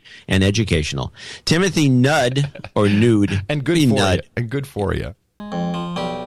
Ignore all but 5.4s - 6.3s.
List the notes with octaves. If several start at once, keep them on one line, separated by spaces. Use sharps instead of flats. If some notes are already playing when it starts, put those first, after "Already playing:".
Already playing: G#3
F2
F3
B1 G3 G4